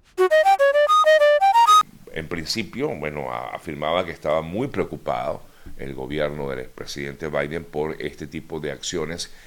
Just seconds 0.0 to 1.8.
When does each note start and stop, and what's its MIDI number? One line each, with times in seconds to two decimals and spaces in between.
0.18 0.26 66
0.31 0.44 75
0.45 0.54 79
0.59 0.71 73
0.73 0.88 74
0.88 1.05 87
1.05 1.17 75
1.20 1.37 74
1.41 1.51 79
1.54 1.65 82
1.67 1.78 87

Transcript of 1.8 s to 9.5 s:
en principio, bueno, afirmaba que estaba muy preocupado el gobierno del expresidente Biden por este tipo de acciones